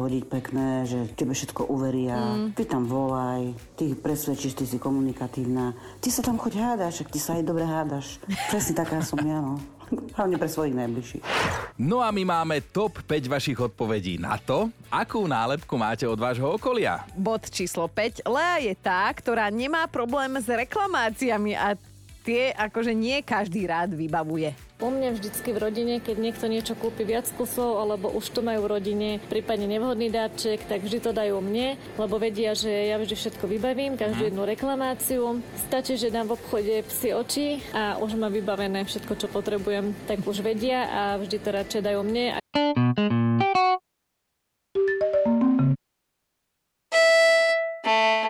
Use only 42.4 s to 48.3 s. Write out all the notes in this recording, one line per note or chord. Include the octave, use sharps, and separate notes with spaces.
D4
B2
G#3
A#2
G4
F#4
G4
A6
D#5
D5
A#3
C4
C#3
E5
A3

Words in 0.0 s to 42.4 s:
hodiť pekné, že tebe všetko uveria. Mm. Ty tam volaj, ty ich presvedčíš, ty si komunikatívna. Ty sa tam choď hádaš, ak ty sa aj dobre hádaš. Presne taká som ja, no. Hlavne pre svojich najbližších. No a my máme top 5 vašich odpovedí na to, akú nálepku máte od vášho okolia. Bod číslo 5. Lea je tá, ktorá nemá problém s reklamáciami a tie akože nie každý rád vybavuje. U mňa vždycky v rodine, keď niekto niečo kúpi viac kusov, alebo už to majú v rodine, prípadne nevhodný dáček, tak vždy to dajú mne, lebo vedia, že ja vždy všetko vybavím, každú jednu reklamáciu. Stačí, že dám v obchode psi oči a už má vybavené všetko, čo potrebujem, tak už vedia a vždy to radšej dajú mne,